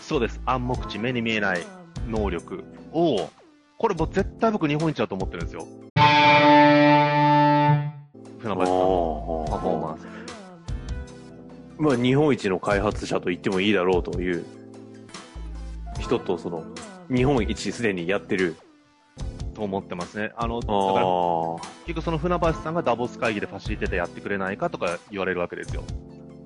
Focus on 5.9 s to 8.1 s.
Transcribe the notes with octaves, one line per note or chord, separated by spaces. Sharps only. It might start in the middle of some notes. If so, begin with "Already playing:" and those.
D3 C6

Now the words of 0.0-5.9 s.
そうです。暗黙知、目に見えない能力を、これもう絶対僕日本一だと思ってるんですよ。